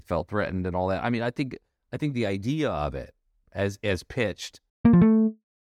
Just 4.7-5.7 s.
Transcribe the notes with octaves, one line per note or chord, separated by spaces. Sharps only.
A#3
F3
A3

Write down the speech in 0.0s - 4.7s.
felt threatened and all that. I mean, I think I think the idea of it as as pitched